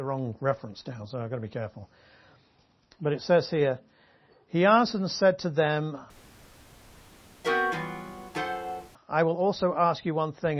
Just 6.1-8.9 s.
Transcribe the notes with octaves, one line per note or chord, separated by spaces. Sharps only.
B3 C4 F#4 A#4 B4 E5
E3 F#3 G3 B3 F4
F#2 F4 A4 C5 F#5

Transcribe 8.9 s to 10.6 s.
I will also ask you one thing